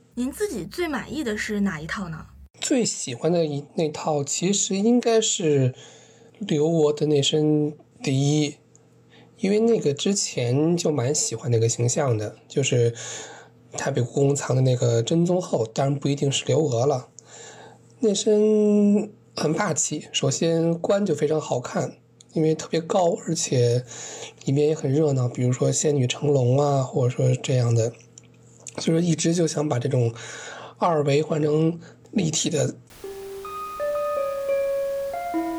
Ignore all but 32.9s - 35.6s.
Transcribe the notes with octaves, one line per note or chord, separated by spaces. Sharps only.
G4
D#6
D5
D#6
C#5
C#5
F5
E4